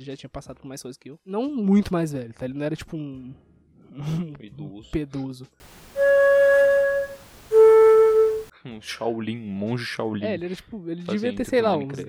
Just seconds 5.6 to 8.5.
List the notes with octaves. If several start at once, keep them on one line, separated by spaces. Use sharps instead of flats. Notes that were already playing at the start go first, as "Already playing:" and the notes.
C#5
A4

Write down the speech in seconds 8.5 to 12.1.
Um Shaolin, um monge Shaolin. É, ele era tipo, ele devia ter, sei lá, uns Minecraft.